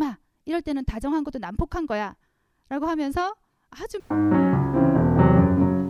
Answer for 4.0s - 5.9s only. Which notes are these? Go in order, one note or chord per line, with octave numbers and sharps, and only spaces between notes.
G#2
F#3 C#4
C#2
C#3 E3 C4
E1
E2 C3 F#3
F#2
C#3 F#3